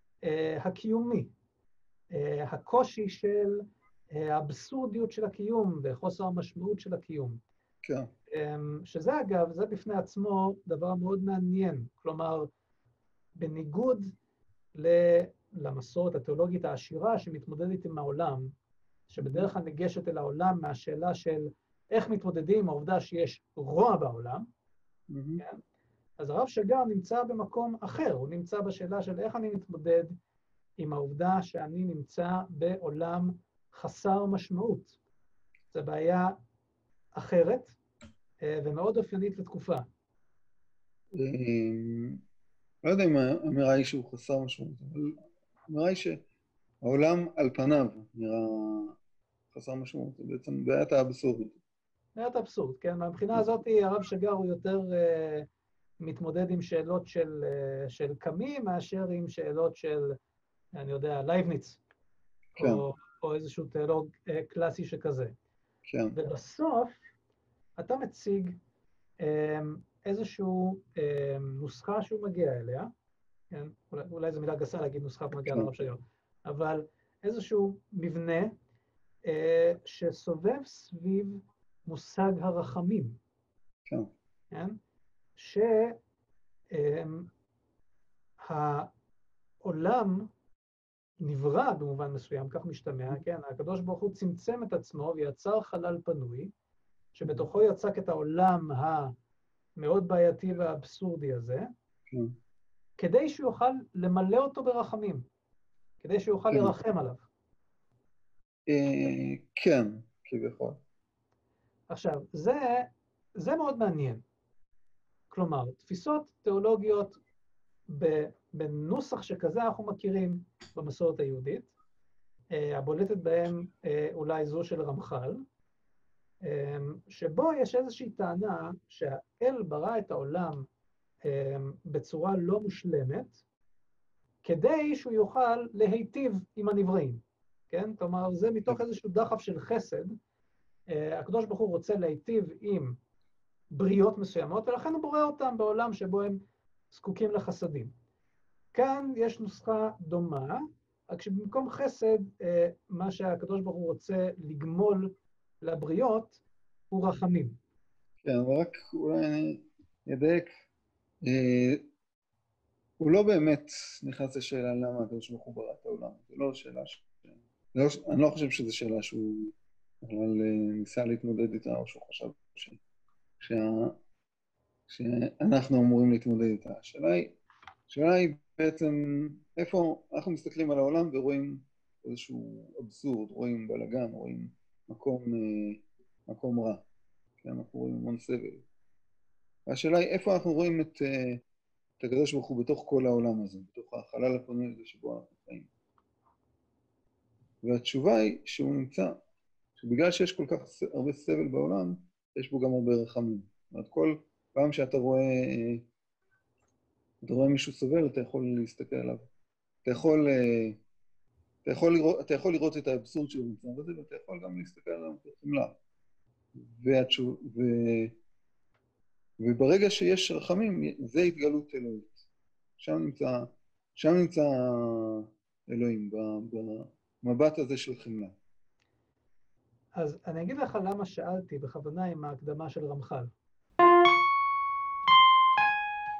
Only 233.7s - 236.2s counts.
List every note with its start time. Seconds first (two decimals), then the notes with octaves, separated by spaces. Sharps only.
233.79 F4
234.05 C#6
235.08 C6
235.58 G#5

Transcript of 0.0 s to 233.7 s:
אה, הקיומי, הקושי של האבסורדיות של הקיום וחוסר המשמעות של הקיום. כן. אמ, שזה אגב, זה בפני עצמו דבר מאוד מעניין. כלומר, בניגוד למסורת התיאולוגית העשירה שמתמודדת עם העולם, שבדרך כלל ניגשת אל העולם מהשאלה של איך מתמודדים עם העובדה שיש רוע בעולם, mm-hmm. כן? אז הרב שגר נמצא במקום אחר, הוא נמצא בשאלה של איך אני מתמודד עם העובדה שאני נמצא בעולם חסר משמעות. זו בעיה אחרת אה, ומאוד אופיינית לתקופה. אה, לא יודע אם האמירה היא שהוא חסר משמעות, אבל האמירה היא שהעולם על פניו נראה חסר משמעות, זה בעצם בעיית האבסורד. בעיית האבסורד, כן. מהבחינה הזאת הרב שגר הוא יותר uh, מתמודד עם שאלות של, uh, של קמי מאשר עם שאלות של, אני יודע, לייבניץ. כן. או, או איזשהו תיאולוג uh, קלאסי שכזה. כן. ובסוף אתה מציג um, איזושהי נוסחה שהוא מגיע אליה, כן? אולי, אולי זו מילה גסה להגיד נוסחה מגיע כן. לרב שגר, אבל איזשהו מבנה uh, שסובב סביב מושג הרחמים. כן. כן? שהעולם um, נברא במובן מסוים, כך משתמע, כן? הקדוש ברוך הוא צמצם את עצמו ויצר חלל פנוי, שבתוכו יצק את העולם המאוד בעייתי והאבסורדי הזה, כן. כדי שהוא יוכל למלא אותו ברחמים, כדי שהוא יוכל כן. לרחם עליו. אה, כן, כביכול. עכשיו, זה, זה מאוד מעניין. כלומר, תפיסות תיאולוגיות בנוסח שכזה אנחנו מכירים במסורת היהודית, אה, הבולטת בהם אה, אולי זו של רמח"ל, אה, שבו יש איזושהי טענה שהאל ברא את העולם בצורה לא מושלמת, כדי שהוא יוכל להיטיב עם הנבראים, כן? כלומר, זה מתוך איזשהו דחף של חסד. הקדוש ברוך הוא רוצה להיטיב עם בריות מסוימות, ולכן הוא בורא אותם בעולם שבו הם זקוקים לחסדים. כאן יש נוסחה דומה, רק שבמקום חסד, אה, מה שהקדוש ברוך הוא רוצה לגמול לבריות, הוא רחמים. כן, אבל רק אולי אני אדייק. אה, הוא לא באמת נכנס לשאלה למה הקדוש ברוך הוא ברא את העולם. זו לא שאלה ש... לא, אני לא חושב שזו שאלה שהוא בכלל אה, ניסה להתמודד איתה, או שהוא חשב ש... שה... שאנחנו אמורים להתמודד איתה. השאלה היא, השאלה היא בעצם איפה אנחנו מסתכלים על העולם ורואים איזשהו אבסורד, רואים בלאגן, רואים מקום, אה, מקום רע. כן, אנחנו רואים המון סבל. והשאלה היא איפה אנחנו רואים את, אה, את הקדוש ברוך הוא בתוך כל העולם הזה, בתוך החלל הפנוי הזה שבו אנחנו חיים. והתשובה היא שהוא נמצא, שבגלל שיש כל כך הרבה סבל בעולם, יש בו גם הרבה רחמים. זאת אומרת, כל פעם שאתה רואה, אתה רואה מישהו סובל, אתה יכול להסתכל עליו. אתה יכול, אתה יכול, לראות, אתה יכול לראות את האבסורד של המצב הזה, ואתה יכול גם להסתכל עליו בחמלה. והתשוב, ו... וברגע שיש רחמים, זה התגלות אלוהית. שם נמצא, שם נמצא אלוהים, ב, ב, המבט הזה של חמלה. אז אני אגיד לך למה שאלתי בכוונה עם ההקדמה של רמח"ל.